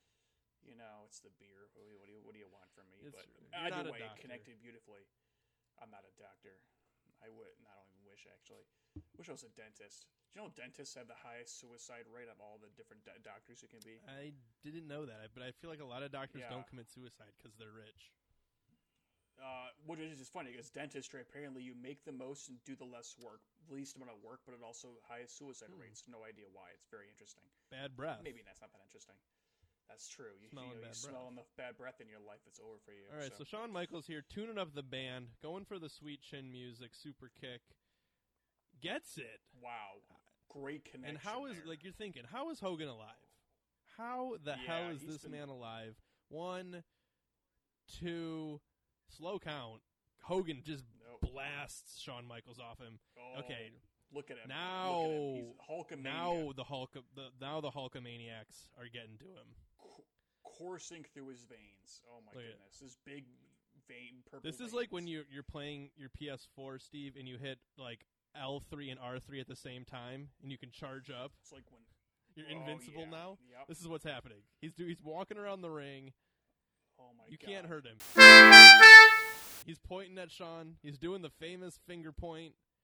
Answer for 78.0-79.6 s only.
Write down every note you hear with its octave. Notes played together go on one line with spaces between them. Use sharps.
A3 E4 G4 C5
G5
A4